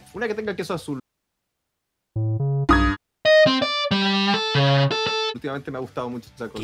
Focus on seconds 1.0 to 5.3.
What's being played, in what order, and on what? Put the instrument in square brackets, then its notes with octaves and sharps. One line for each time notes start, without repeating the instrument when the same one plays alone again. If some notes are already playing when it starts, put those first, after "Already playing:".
[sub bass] A2
C#3
[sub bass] B1 [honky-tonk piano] G2 D#6 G#6
[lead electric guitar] D#5
C4
D5
G3
A4
C#3
A4
A4